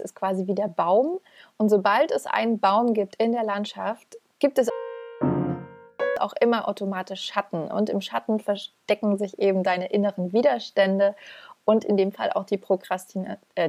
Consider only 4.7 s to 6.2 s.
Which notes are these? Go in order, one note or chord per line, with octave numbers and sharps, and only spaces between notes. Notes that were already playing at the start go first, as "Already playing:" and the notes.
Already playing: A#4 C5
F#1 F2 D3 F3
B4 C#5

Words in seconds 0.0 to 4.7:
ist quasi wie der Baum. Und sobald es einen Baum gibt in der Landschaft, gibt es